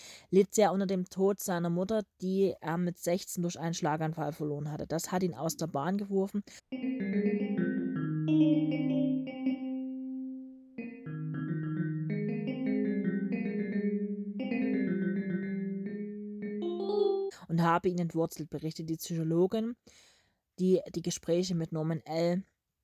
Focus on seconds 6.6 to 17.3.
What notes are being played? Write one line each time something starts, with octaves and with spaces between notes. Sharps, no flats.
C4
A#3
G3
G#3
A#3
C4
F3
F3
D#3
D#4
D4
C4
C4
D4
C4
C4
A#3
D#3
D#3
F3
D#3
F3
G#3
A#3
C4
G#3
G3
F3
A#3
G#3
G3
G#3
C4
A#3
G#3
G3
F3
F3
G3
F3
G3
G#3
G#3
F4
G4
G#4
G4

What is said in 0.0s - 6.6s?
litt sehr unter dem Tod seiner Mutter, die er mit 16 durch einen Schlaganfall verloren hatte. Das hat ihn aus der Bahn geworfen